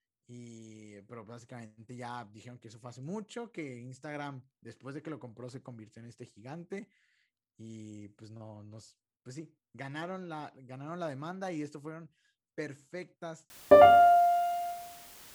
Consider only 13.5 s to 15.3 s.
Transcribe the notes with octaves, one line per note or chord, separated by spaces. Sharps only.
D5
F5